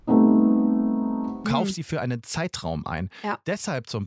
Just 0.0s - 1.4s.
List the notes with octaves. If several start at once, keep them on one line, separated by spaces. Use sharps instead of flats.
G3 A3 B3 C4 D#4